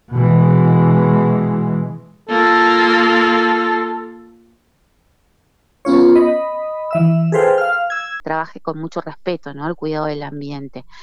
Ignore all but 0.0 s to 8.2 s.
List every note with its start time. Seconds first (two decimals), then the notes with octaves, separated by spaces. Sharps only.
0.13 B2 E3 G#3
2.29 A#3 F4 A4
5.85 B3 C#4 F4 C#5
6.15 D#5 B5
6.91 E3 E5 E6
7.32 G#4 A4 B4 C5 F5 G5
7.58 F5 F6
7.90 E6 G#6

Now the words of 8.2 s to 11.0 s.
trabaje con mucho respeto, ¿no? El cuidado del ambiente.